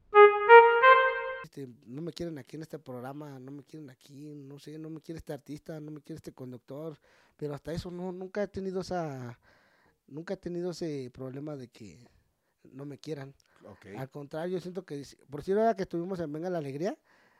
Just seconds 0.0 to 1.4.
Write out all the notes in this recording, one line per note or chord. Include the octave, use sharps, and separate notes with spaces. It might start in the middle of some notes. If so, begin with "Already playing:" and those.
G#4
A#4
C5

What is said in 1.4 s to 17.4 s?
este, no me quieren aquí en este programa, no me quieren aquí, no sé, no me quiere este artista, no me quiere este conductor. Pero hasta eso no, nunca he tenido esa, nunca he tenido ese problema de que no me quieran. Al contrario, yo siento que, por si ahora que estuvimos en Venga la Alegría,